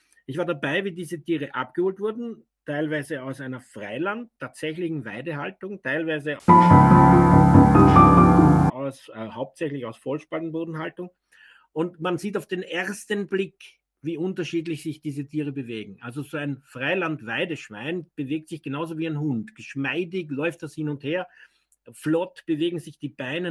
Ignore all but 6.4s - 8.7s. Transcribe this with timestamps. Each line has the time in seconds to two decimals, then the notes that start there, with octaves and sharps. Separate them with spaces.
6.48 F3 B5
6.70 C#2
6.91 F3
7.13 F3
7.33 C#2
7.54 C#2
7.75 G2 D#6
7.96 F3 D6
8.17 F3 D6
8.38 D3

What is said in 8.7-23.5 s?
aus, äh, hauptsächlich aus Vollspannbodenhaltung. Und man sieht auf den ersten Blick, wie unterschiedlich sich diese Tiere bewegen. Also so ein Freiland-Weideschwein bewegt sich genauso wie ein Hund. Geschmeidig läuft das hin und her. Flott bewegen sich die Beine.